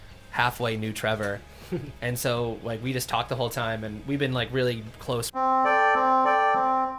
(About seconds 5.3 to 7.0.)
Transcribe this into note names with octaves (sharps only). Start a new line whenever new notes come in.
C4
A4 D5 G5
C4
A4 D5 G5
C4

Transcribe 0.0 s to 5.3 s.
halfway knew Trevor. and so like we just talked the whole time and we've been like really close